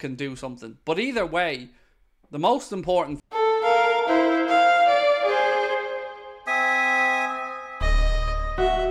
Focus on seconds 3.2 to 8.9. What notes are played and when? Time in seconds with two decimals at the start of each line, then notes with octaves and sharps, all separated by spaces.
3.32 A4
3.63 A#4 F5
4.07 E4 C5
4.49 F5
4.88 D5
5.25 G#4 C5
6.47 C4 E5 G#5 D#6
7.81 D1 D#5
8.58 F#4 E5